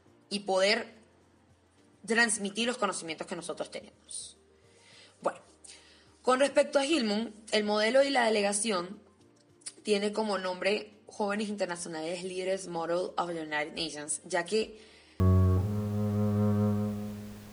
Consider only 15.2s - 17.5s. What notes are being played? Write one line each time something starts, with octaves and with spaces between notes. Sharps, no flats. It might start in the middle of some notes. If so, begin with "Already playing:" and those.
Already playing: F#2
G#2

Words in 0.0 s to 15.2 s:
y poder transmitir los conocimientos que nosotros tenemos. Bueno, con respecto a Hillman, el modelo y la delegación tiene como nombre Jóvenes Internacionales Líderes Model of the United Nations, ya que